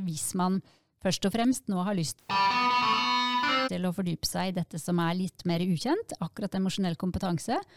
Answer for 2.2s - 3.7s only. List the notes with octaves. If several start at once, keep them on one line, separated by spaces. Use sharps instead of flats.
G3
B3
B3
A3
B3
D4
C4